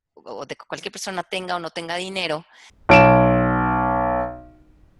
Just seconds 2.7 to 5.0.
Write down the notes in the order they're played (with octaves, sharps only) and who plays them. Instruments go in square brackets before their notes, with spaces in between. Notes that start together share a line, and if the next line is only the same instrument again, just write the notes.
[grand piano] B1 D7 E7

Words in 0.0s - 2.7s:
o de que cualquier persona tenga o no tenga dinero,